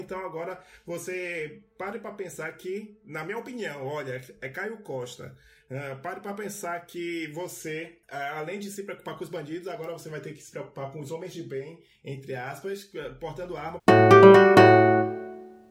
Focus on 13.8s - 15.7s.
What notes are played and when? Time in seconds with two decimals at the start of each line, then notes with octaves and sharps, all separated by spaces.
13.88 A2 F#4
14.11 G4
14.23 G3
14.34 F#4
14.57 A2 F#4